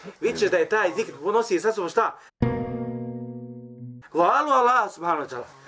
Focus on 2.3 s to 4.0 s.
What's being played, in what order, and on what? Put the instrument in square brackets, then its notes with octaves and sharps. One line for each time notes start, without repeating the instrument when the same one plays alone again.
[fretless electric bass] B2 A#3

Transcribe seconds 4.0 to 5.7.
Hvalu Allah, subhanahu wa ta'ala.